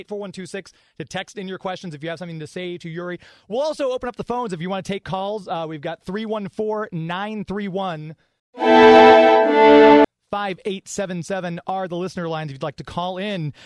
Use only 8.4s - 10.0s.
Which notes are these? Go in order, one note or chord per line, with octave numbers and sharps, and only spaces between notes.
B3 E4 A4 E5 G5
A3 D4 A4